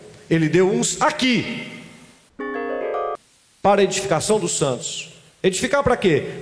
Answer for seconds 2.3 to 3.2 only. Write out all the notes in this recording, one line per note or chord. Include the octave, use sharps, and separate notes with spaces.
C4 D4 G#4 C#6 A6
A#4 F5 G#6
C5 C#5 D#5
F#4 G#4 A4 D5
A4 F5 F#5 D6 D#6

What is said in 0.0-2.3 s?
Ele deu uns aqui